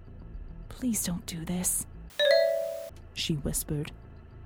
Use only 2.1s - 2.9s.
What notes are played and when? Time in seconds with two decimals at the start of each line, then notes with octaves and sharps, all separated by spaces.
2.19 D5
2.25 C#5
2.31 E5